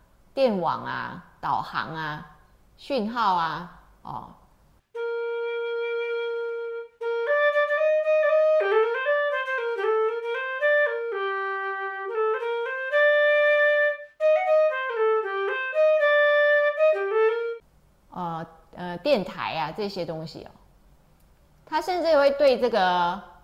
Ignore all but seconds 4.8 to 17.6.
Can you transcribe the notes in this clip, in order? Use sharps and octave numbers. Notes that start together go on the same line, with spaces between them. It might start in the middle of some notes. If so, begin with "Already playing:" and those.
A#4
A#4
D5
D5
D5
D#5
D#5
D5
D#5
G4
A4
A#4
C5
D5
C5
C5
A#4
G4
A4
A#4
A#4
C5
D5
A#4
G4
A#4
A4
C5
A#4
C5
D5
D#5
F#5
D#5
C5
A#4
A4
G4
C5
D#5
D5
D#5
G4
A4
A#4